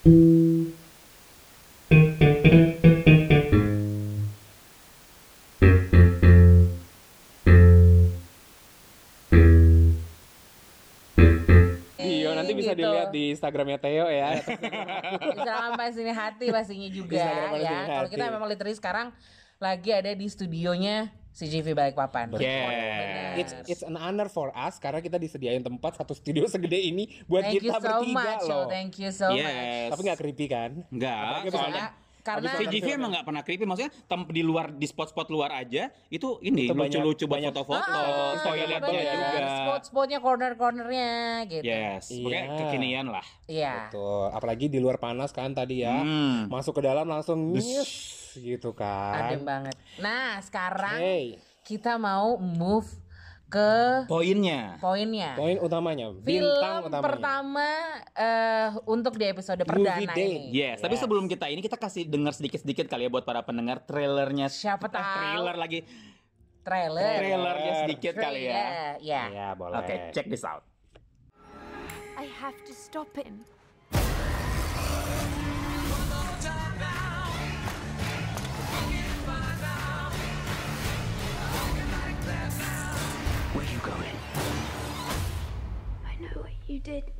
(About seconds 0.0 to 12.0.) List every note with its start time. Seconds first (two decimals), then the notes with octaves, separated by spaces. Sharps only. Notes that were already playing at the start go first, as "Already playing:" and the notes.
0.06 E3
1.91 D#3
2.21 D3
2.44 D#3
2.52 E3
2.84 E3
3.06 D#3
3.30 D3
3.52 G#2
5.62 F#2
5.93 F2
6.22 F2
7.46 F2
9.32 E2
11.18 E2
11.48 F2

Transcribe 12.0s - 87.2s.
video nanti bisa Gitu. dilihat di Instagramnya Theo ya. Bisa sampai sini hati pastinya juga ya. Kalau kita memang literally sekarang lagi ada di studionya CGV Balikpapan. Yes. It's it's an honor for us karena kita disediain tempat satu studio segede ini buat Thank you kita so bertiga much. loh. oh, Thank you so much. Yes. Tapi nggak creepy kan? Abis soalnya karena- CGV emang nggak pernah creepy maksudnya tem- di luar di spot-spot luar aja itu ini lucu-lucu buat banyak- foto-foto, Ah, toiletnya banyak juga. Spot-spotnya, corner-cornernya gitu. Yes, Iya. pokoknya kekinian lah. Iya. Tuh, apalagi di luar panas kan tadi ya. Hmm. Masuk ke dalam langsung nyes gitu Adem kan. banget. Nah, sekarang Hey, kita mau move ke Poinnya. poinnya. poin utamanya, Film bintang utamanya. pertama eh, untuk di episode perdana Day. ini. Yes, tapi Yes. sebelum kita ini kita kasih dengar sedikit-sedikit kali ya buat para pendengar trailernya. Siapa Ah, tahu. Trailer lagi. Trailer. Trailernya sedikit kali ya. Trailer, Ya. Ya, boleh. Oke, check this out. I have to stop him. You did.